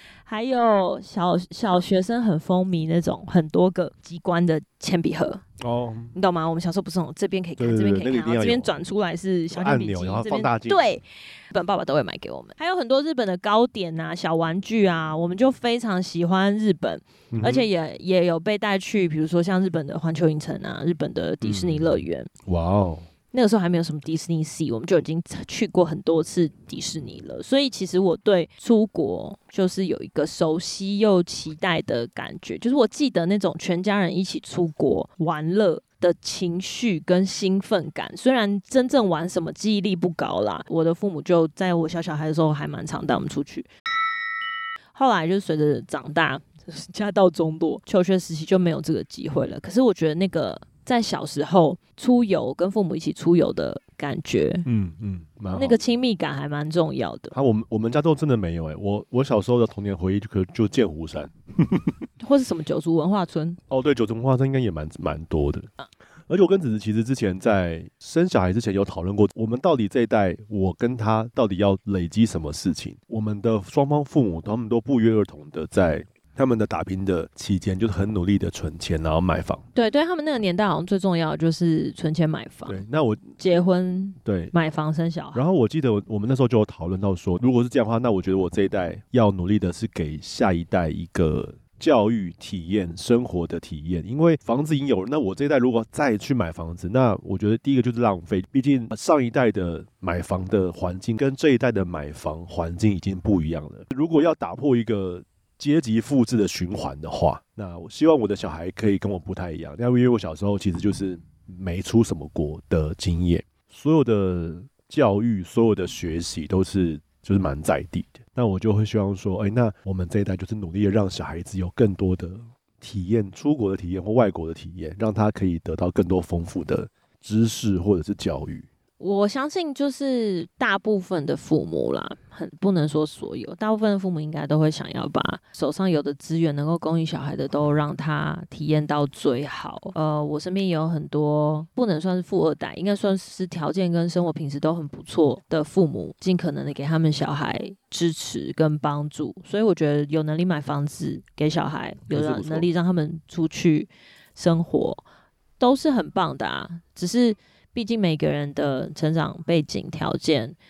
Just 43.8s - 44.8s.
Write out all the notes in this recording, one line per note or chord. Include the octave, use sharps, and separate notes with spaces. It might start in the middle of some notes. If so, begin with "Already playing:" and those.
E6 A#6 B6 C#7
F#7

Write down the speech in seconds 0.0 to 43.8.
还有小小学生很风靡那种很多个机关的铅笔盒哦，你懂吗？我们小时候不是那种这边可以看，这边可以看，然后这边转出来是小铅笔机，然后放大镜。对，日本爸爸都会买给我们。还有很多日本的糕点啊、小玩具啊，我们就非常喜欢日本，嗯、而且也也有被带去，比如说像日本的环球影城啊、日本的迪士尼乐园。哇哦！那个时候还没有什么迪士尼 C，我们就已经去过很多次迪士尼了。所以其实我对出国就是有一个熟悉又期待的感觉，就是我记得那种全家人一起出国玩乐的情绪跟兴奋感。虽然真正玩什么记忆力不高啦，我的父母就在我小小孩的时候还蛮常带我们出去。